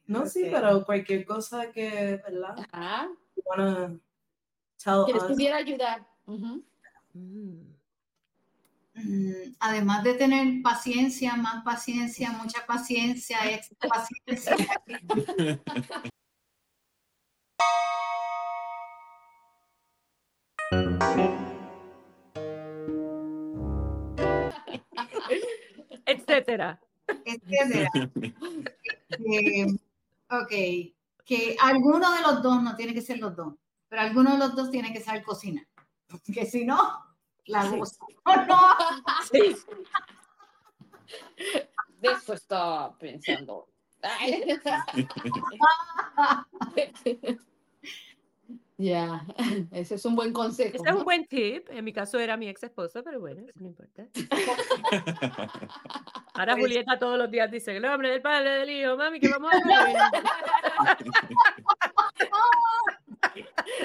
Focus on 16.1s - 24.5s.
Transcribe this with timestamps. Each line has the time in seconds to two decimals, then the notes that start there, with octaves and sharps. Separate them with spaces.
17.60 F5 A#5 C#6 D#6 C#7
20.59 D#5
20.72 F#2 F#3 F#6
20.86 F2
21.01 C#4 E4 G4 A#4 B4 C#5
21.15 C3 E3 F#3 G3
22.35 D#3
22.88 D#4
23.55 C#2 G2
24.18 D3 C#4 D4 E4 F4 G4 B4